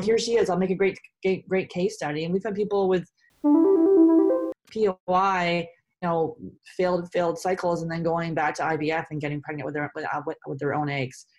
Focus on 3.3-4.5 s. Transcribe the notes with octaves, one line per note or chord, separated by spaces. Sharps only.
D4
E4
G4
E4
G4
E4
E4
G4
C5